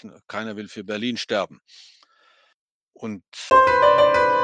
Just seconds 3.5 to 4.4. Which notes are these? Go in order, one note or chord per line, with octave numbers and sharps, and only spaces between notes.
C5
B4
D5
D5
B4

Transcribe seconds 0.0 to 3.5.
Keiner will für Berlin sterben. Und